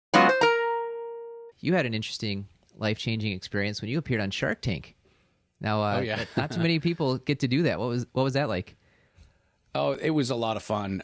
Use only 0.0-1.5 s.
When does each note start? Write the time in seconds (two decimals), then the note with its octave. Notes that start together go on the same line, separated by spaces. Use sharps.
0.14 F#3 G#3 B3 C#4 F4 F#4
0.29 C5
0.41 A#4 A#5